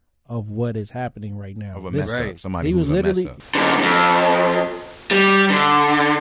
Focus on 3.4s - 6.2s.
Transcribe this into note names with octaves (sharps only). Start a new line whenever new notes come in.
F#2 D3
F2 G#2
G3
D3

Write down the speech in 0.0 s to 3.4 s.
of what is happening right now. Of a This- mess Right. up. Somebody he was who's a mess literally up.